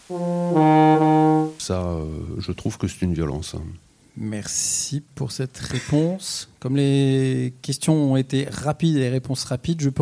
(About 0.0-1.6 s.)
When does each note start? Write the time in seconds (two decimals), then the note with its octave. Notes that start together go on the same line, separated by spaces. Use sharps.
0.10 F3
0.53 D#3
0.97 D#3